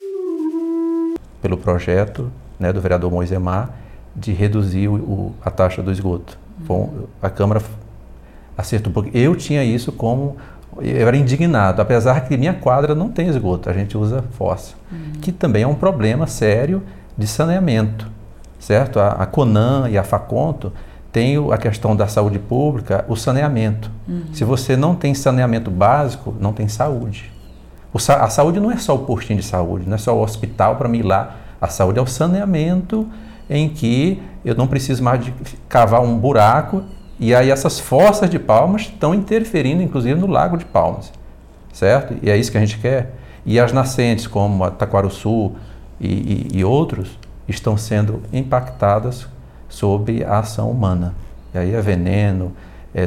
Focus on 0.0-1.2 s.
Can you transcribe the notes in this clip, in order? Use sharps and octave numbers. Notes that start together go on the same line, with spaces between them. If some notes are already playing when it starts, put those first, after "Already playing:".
G4
F#4
E4
D#4
E4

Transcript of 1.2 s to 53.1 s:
pelo projeto né, do vereador Moisemar de reduzir o, o, a taxa do esgoto. Bom, a Câmara acertou, porque eu tinha isso como eu era indignado, apesar que minha quadra não tem esgoto, a gente usa fossa, uhum. que também é um problema sério de saneamento, certo? A, a Conan e a Faconto tem a questão da saúde pública, o saneamento. Uhum. Se você não tem saneamento básico, não tem saúde. O, a saúde não é só o postinho de saúde, não é só o hospital para me ir lá. A saúde é o saneamento em que eu não preciso mais de cavar um buraco e aí essas fossas de palmas estão interferindo, inclusive, no lago de palmas, certo? E é isso que a gente quer. E as nascentes, como a Taquaruçu e, e, e outros, estão sendo impactadas sobre a ação humana. E aí é veneno, é